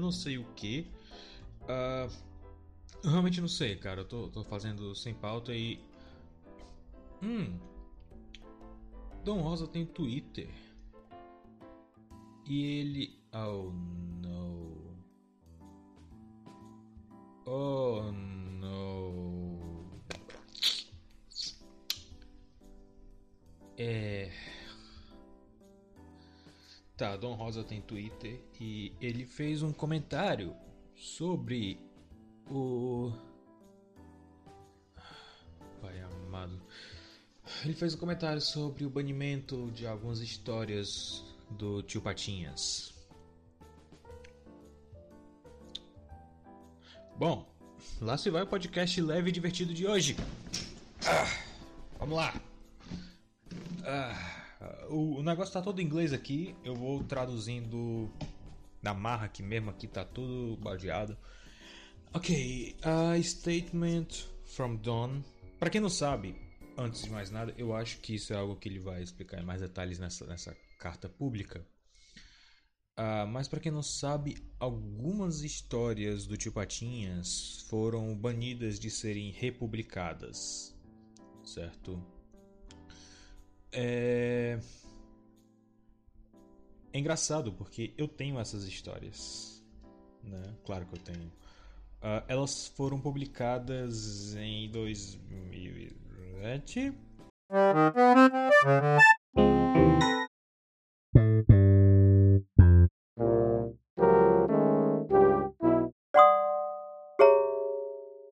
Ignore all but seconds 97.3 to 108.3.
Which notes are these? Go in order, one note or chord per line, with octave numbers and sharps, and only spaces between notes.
G3
D#3
B3
C4
C4
D5
C#3
D3
A5
C#2 F3 G#3 C4
D#2 C3 E3
A4 B4 A#6
A2
G2
F2
C2 A#2
C#2 F3 F#3 G4 A#4
D#3 G#3 A3 C#4
C#2 G2 G4
B1 B2 E4
D5 F#5 C6 D#6
G4 G#4 C#5 E5 A#5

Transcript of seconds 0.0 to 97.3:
não sei o que. Uh, eu realmente não sei, cara. Eu tô, tô fazendo sem pauta e. Hum, Dom Rosa tem Twitter. E ele. Oh não. Oh não. É. Tá, Dom Rosa tem Twitter e ele fez um comentário sobre o. Pai amado. Ele fez um comentário sobre o banimento de algumas histórias do tio Patinhas. Bom, lá se vai o podcast leve e divertido de hoje. Ah, vamos lá. Ah, o, o, negócio tá todo em inglês aqui. Eu vou traduzindo na marra aqui mesmo. Aqui tá tudo badeado. Ok, a statement from Don. Para quem não sabe, antes de mais nada, eu acho que isso é algo que ele vai explicar em mais detalhes nessa, nessa carta pública. Uh, mas para quem não sabe, algumas histórias do Tio Patinhas foram banidas de serem republicadas, certo? É... é engraçado porque eu tenho essas histórias, né? Claro que eu tenho. Uh, elas foram publicadas em 2007,